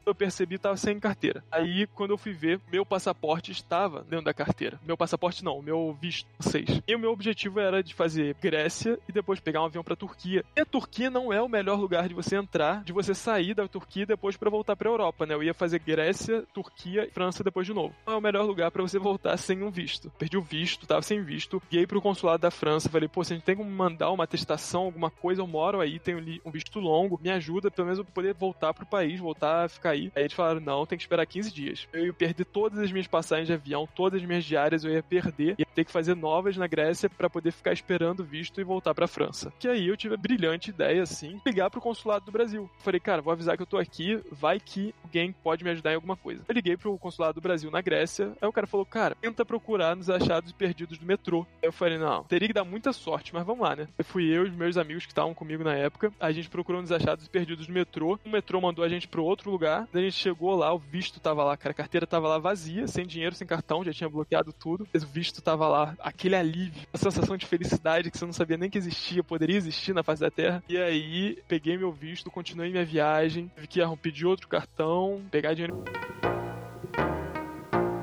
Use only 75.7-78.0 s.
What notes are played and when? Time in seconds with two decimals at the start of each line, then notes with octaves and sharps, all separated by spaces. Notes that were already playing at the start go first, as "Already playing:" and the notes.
Already playing: G#1 F#2 F3
75.86 B4
75.95 A#4
76.02 B4
76.23 A#1 A#2 F3 B4
76.94 A#4
76.98 D#2 D3 F3 B4
77.35 D#4
77.73 A#1 A#2 F3 D4